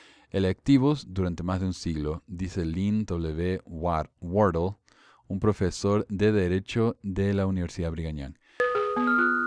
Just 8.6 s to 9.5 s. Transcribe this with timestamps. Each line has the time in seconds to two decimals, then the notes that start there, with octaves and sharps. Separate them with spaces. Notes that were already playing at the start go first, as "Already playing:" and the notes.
Already playing: B4 D#6
8.75 G#4
8.96 B3 D#6
9.07 F6
9.18 F4 F#6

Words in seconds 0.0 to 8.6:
electivos durante más de un siglo, dice Lynn W. Wardle, un profesor de Derecho de la Universidad Brigham Young.